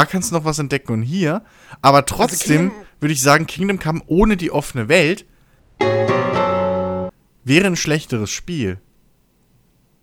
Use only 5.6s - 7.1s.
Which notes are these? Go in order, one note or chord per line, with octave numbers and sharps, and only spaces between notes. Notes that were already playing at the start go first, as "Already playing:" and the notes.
A2 F#4 G#4
B2 F3 F#3 F#4 G4
F#2 F#3 A4 C5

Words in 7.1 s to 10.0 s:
wäre ein schlechteres Spiel.